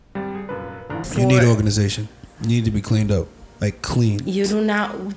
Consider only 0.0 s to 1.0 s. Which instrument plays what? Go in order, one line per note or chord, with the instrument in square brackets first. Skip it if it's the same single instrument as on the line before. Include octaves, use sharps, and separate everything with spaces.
[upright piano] G#1 C4 A6 [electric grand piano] G3
[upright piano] G#4
[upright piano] F1 F#2 A#2 [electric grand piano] B4
[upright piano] A#1 G#2 F3 [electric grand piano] D3 E3